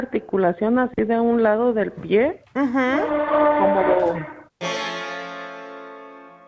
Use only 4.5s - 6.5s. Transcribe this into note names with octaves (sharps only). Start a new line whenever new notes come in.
F3 A3 C#4